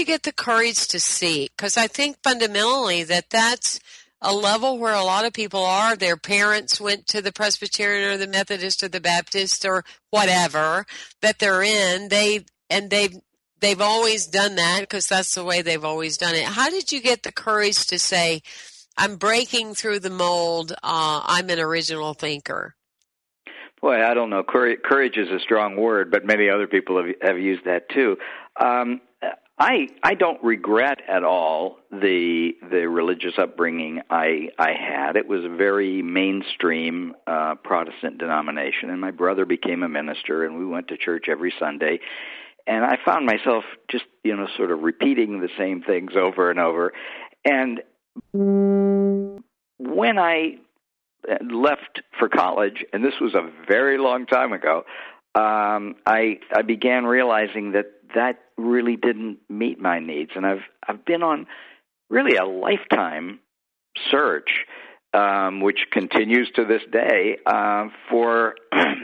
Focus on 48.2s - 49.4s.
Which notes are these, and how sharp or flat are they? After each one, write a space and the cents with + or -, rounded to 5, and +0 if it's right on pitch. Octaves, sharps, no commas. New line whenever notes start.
G3 +20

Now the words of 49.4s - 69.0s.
when I left for college, and this was a very long time ago, um, I I began realizing that that really didn't meet my needs, and I've I've been on really a lifetime search, um, which continues to this day uh, for